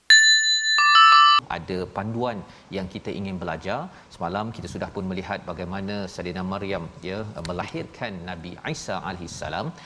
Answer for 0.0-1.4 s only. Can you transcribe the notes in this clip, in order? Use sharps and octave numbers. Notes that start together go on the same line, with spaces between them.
A6
D6
E6
D6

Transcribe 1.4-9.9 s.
ada panduan yang kita ingin belajar. Semalam kita sudah pun melihat bagaimana Saidina Maryam ya melahirkan Nabi Isa alaihissalam